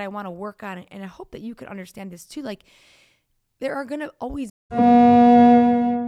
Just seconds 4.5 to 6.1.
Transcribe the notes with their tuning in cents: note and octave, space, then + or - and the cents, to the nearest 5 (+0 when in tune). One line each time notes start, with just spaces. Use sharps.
B3 -45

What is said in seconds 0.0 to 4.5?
I want to work on and I hope that you could understand this too. Like there are going to always